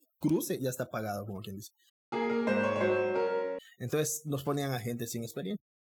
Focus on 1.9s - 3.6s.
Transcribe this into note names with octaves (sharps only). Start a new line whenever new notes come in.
A#3 G#4
A#4
G#2 C5
C#5
C#5
F#3 C5
C#4 A#4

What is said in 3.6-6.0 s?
Entonces nos ponían a gente sin experiencia.